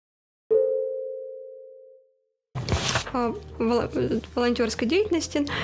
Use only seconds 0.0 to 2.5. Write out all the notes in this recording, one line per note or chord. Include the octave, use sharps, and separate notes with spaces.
A4 A#4 C5